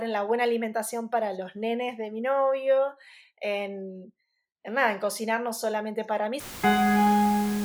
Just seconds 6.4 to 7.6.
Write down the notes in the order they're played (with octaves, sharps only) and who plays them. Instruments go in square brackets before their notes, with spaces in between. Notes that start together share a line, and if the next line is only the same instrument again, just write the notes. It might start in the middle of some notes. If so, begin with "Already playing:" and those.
[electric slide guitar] G#3 G#4 [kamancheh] F#5
[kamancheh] G#5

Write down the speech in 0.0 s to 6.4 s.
en la buena alimentación para los nenes de mi novio, en, nada, en cocinar no solamente para mí,